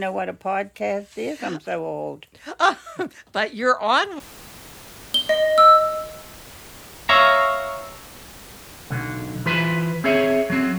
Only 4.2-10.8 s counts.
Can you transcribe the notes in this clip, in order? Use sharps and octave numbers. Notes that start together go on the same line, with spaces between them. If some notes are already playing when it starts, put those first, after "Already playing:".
G7
D#5
E6
C#5 E5 F5 G#5 A#5
B1 D3
E3 F4 B4 C5 B5 C6
C4 G#4 C#5 E5
F#3 C4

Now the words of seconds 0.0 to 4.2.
know what a podcast is. I'm so old. But you're on